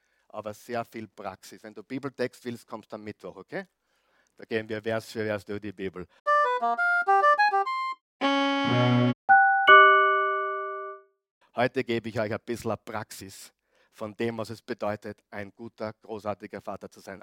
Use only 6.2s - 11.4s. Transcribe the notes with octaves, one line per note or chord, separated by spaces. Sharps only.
D5
B4
A#3
F5
G4
D5
G#5
G4
C6
C#4
B2
G5 F#6
G4 D#5 D6 F#6 C#7 F#7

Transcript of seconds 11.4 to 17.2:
Heute gebe ich euch ein bisschen Praxis von dem, was es bedeutet, ein guter, großartiger Vater zu sein.